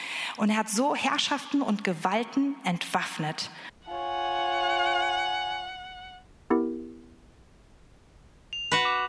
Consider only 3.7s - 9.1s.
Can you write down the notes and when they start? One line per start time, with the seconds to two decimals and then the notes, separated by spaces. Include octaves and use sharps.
3.88 F4 C#5 F#5 G#5
6.50 B3 E4 G4 A#4
8.53 F7
8.71 F#4 B4
8.85 D6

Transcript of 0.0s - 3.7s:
Und er hat so Herrschaften und Gewalten entwaffnet